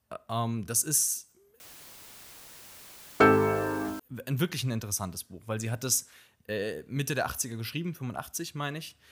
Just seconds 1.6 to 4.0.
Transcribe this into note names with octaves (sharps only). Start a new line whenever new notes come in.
G#1 G4 A4 E6 G6 C#7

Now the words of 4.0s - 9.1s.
ein wirklich ein interessantes Buch, weil sie hat das äh, Mitte der 80er geschrieben, 85 meine ich,